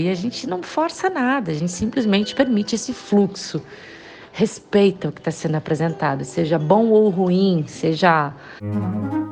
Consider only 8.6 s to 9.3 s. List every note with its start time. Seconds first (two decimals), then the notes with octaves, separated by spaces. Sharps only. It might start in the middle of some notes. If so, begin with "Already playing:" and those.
Already playing: G#2
8.72 G#3
8.82 F#3
8.92 G#3
9.02 C#4
9.11 D#4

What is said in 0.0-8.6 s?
E a gente não força nada, a gente simplesmente permite esse fluxo. Respeita o que está sendo apresentado, seja bom ou ruim, seja